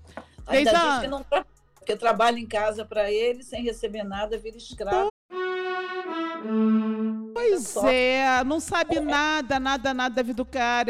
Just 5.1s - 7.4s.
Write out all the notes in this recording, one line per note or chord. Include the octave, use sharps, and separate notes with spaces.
F#4
E4
A3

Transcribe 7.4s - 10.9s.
Pois é, não sabe é. nada, nada, nada da vida do cara.